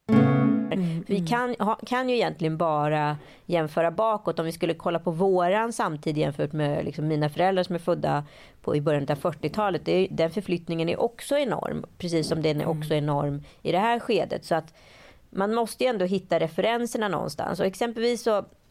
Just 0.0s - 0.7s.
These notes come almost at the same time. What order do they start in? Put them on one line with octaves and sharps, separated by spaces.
A3 C#3 B3